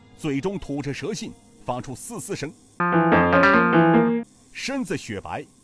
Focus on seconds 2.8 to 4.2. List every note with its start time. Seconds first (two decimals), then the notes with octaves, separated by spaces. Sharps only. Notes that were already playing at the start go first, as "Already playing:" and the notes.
Already playing: F3
2.92 E3
3.12 F2
3.33 F3 C#4
3.43 G3
3.53 F3 A#3
3.73 E3
3.94 A#3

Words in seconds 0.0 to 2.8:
嘴中吐着蛇信，发出嘶嘶声，